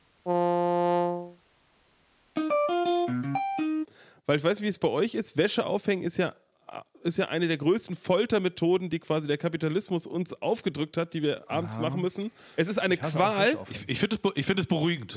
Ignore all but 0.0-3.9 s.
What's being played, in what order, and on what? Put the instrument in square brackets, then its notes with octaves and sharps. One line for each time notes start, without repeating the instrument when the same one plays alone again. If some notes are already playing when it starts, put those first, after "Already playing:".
[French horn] F3
[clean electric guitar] D#4
D5
F4
F4
B2
C#3
G5
D#4